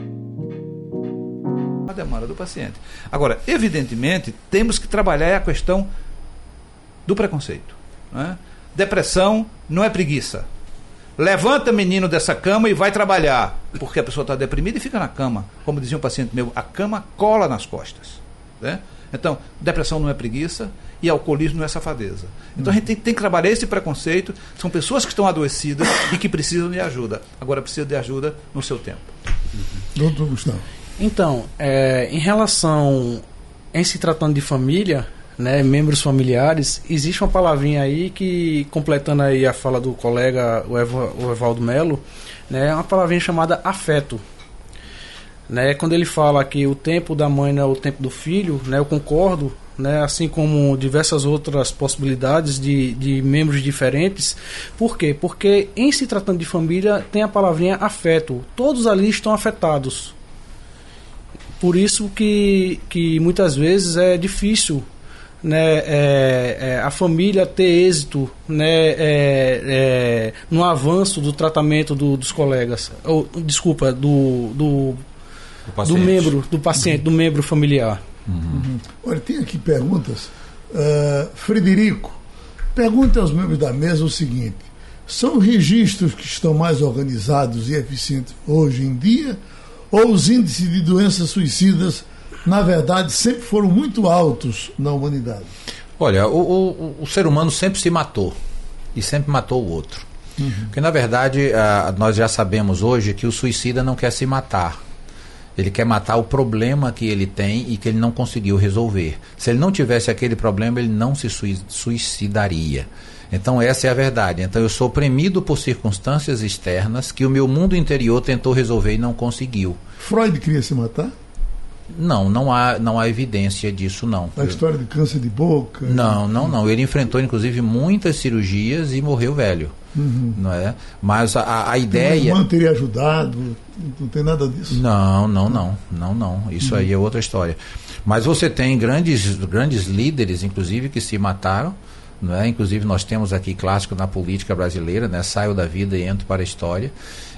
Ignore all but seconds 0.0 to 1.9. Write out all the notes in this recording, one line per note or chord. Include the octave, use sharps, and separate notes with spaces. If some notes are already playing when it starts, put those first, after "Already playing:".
Already playing: A#2 G#3 C#4 F4
D#3 F#3 A#3
B2 F#3 A#3 D#4 F#4
C#3 F#3 B3 F#4